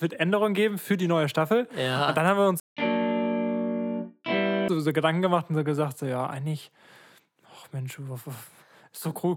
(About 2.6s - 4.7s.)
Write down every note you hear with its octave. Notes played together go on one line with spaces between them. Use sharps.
F#3 A#3 D4
G3 B3 E4